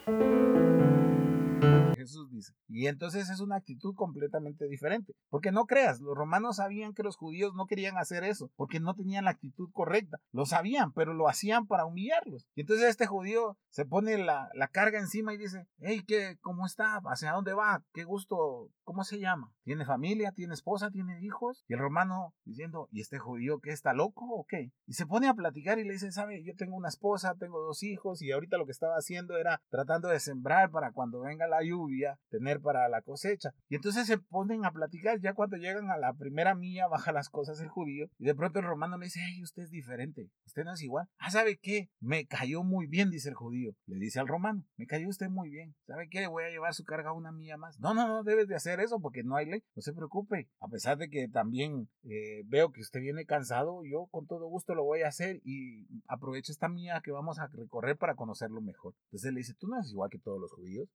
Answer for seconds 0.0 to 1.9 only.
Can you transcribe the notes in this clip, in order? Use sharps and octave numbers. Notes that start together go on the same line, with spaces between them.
A3
C4
B3
E3
D3
D3
E3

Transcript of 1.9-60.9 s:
Jesús dice. Y entonces es una actitud completamente diferente. Porque no creas, los romanos sabían que los judíos no querían hacer eso, porque no tenían la actitud correcta. Lo sabían, pero lo hacían para humillarlos. Y entonces este judío se pone la, la carga encima y dice, hey, ¿qué, ¿cómo está? ¿Hacia dónde va? ¿Qué gusto? ¿Cómo se llama? ¿Tiene familia? ¿Tiene esposa? ¿Tiene hijos? Y el romano diciendo, ¿y este judío qué está loco o qué? Y se pone a platicar y le dice, ¿sabe? Yo tengo una esposa, tengo dos hijos y ahorita lo que estaba haciendo era tratando de sembrar para cuando venga la lluvia, tener para la cosecha. Y entonces se ponen a platicar, ya cuando llegan a la primera milla baja las cosas el judío y de pronto el romano le dice, hey, usted es diferente usted no es igual. Ah, ¿sabe qué? Me cayó muy bien, dice el judío. Le dice al romano, me cayó usted muy bien. ¿Sabe qué? Voy a llevar su carga una mía más. No, no, no debes de hacer eso porque no hay ley. No se preocupe. A pesar de que también eh, veo que usted viene cansado, yo con todo gusto lo voy a hacer y aprovecho esta mía que vamos a recorrer para conocerlo mejor. Entonces le dice, tú no eres igual que todos los judíos.